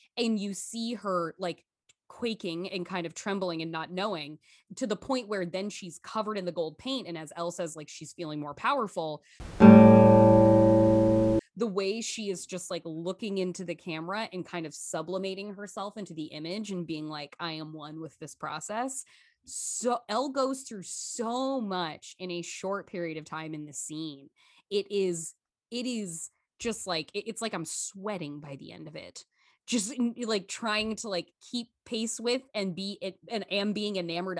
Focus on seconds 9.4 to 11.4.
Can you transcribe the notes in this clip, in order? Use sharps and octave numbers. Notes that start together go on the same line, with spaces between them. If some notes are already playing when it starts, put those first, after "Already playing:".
A2 G3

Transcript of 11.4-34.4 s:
The way she is just like looking into the camera and kind of sublimating herself into the image and being like I am one with this process. So Elle goes through so much in a short period of time in the scene. It is it is just like it- it's like I'm sweating by the end of it just like trying to like keep pace with and be it and am being enamored